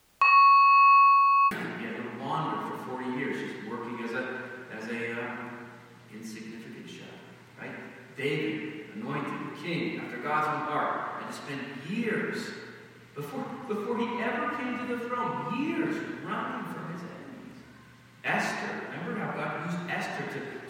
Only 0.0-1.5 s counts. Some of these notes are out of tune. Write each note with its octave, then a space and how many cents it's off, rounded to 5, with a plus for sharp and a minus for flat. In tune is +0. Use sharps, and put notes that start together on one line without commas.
C#6 +0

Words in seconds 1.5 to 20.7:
He had to wander for 40 years, just working as a as a uh, insignificant shepherd. Right? David, anointed king after God's own heart, had to spend years before before he ever came to the throne, years running from his enemies. Esther, remember how God used Esther to,